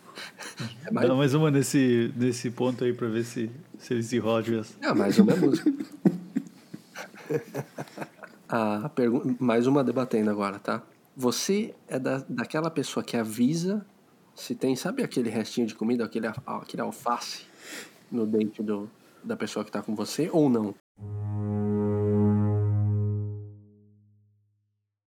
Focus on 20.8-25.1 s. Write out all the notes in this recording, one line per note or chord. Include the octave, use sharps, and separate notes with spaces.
G#2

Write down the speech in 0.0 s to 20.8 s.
É mais, Dá mais uma nesse, nesse ponto aí pra ver se, se ele se enrola de vez. é mais uma música. A pergu- mais uma debatendo agora, tá? Você é da, daquela pessoa que avisa se tem, sabe aquele restinho de comida, aquele, aquele alface no dente do, da pessoa que tá com você, ou não?